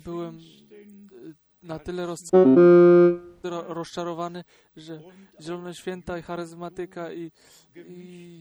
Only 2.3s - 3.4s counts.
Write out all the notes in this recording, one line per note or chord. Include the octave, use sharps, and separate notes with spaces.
F#3
C3
F3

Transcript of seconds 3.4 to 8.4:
rozczarowany, że Zielone Święta i charyzmatyka i, i